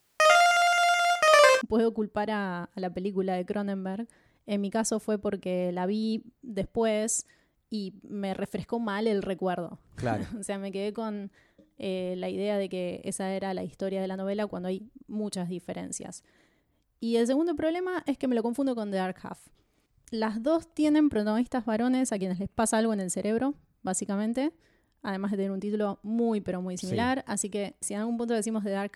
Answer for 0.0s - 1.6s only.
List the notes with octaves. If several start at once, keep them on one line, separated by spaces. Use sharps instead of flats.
D#5
F5
D#5
D5
C5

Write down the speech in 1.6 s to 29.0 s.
puedo culpar a la película de Cronenberg. En mi caso fue porque la vi después y me refrescó mal el recuerdo. Claro. o sea, me quedé con eh, la idea de que esa era la historia de la novela cuando hay muchas diferencias. Y el segundo problema es que me lo confundo con The Dark Half. Las dos tienen protagonistas varones a quienes les pasa algo en el cerebro, básicamente, además de tener un título muy, pero muy similar. Así que si en algún punto decimos The Dark